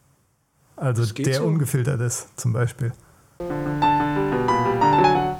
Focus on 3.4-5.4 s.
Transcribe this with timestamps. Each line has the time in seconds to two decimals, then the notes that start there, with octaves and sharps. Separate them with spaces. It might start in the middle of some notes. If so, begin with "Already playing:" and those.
Already playing: F3
3.50 D3
3.66 D3
3.82 D3 A5
4.00 D3
4.16 G3
4.32 B2
4.48 A#2 B5
4.65 G3
4.81 D3 A#5
4.93 A5
4.98 F#3
5.04 G#5
5.15 F#3 F#5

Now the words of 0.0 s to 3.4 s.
Also der so. ungefiltert ist, zum Beispiel.